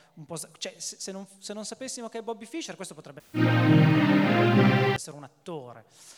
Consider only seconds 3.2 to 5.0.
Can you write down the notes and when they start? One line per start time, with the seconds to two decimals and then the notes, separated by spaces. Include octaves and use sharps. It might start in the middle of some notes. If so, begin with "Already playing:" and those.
3.33 A#2 F3 C4 D#4
3.63 C3 D#3 G3
3.92 C3 G3 D4
4.20 A#2 G#3 C4 F4
4.50 C3 G3 C4 G4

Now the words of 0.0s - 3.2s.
Un po' cioè, se, se, non, se non sapessimo che è Bobby Fischer, questo potrebbe